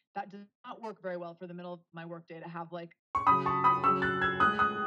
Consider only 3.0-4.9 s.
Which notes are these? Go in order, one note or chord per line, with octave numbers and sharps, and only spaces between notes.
C#6
C#3 F#3 B5 D#6
A5 C#6
B5 D#6
C#3 F#3 C#6 E6
F#6 A6
E6 G#6
A2 G#3 D#6 F#6
D#6 F#6